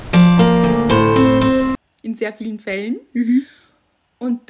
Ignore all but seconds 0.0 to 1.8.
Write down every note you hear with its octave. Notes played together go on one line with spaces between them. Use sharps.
F3 D5
A#3
D2
A2 C5
C4
C4